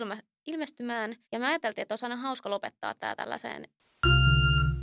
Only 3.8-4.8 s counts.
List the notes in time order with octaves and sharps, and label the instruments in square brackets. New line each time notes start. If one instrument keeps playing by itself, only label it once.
[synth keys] C2 C3 F4 [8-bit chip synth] F6
[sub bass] D3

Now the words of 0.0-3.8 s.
ilme, ilmestymään. Ja mä ajattelin, että olisi hauska lopettaa tämä tällaiseen